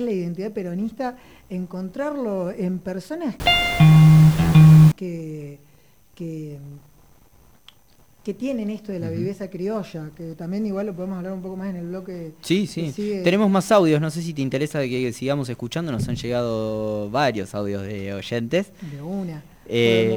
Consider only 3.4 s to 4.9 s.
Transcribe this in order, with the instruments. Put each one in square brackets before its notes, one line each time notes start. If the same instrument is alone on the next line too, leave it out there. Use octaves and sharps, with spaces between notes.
[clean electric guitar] F5
D#3
E2
D#3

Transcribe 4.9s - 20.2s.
que, que, que tienen esto de la viveza criolla, que también igual lo podemos hablar un poco más en el bloque. Sí, sí. Tenemos más audios, no sé si te interesa que sigamos escuchando, nos han llegado varios audios de oyentes. De una. Eh,